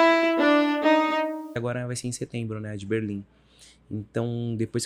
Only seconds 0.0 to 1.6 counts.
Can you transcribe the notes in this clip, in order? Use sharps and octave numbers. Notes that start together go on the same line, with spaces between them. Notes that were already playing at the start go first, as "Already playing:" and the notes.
Already playing: E4
D4
D#4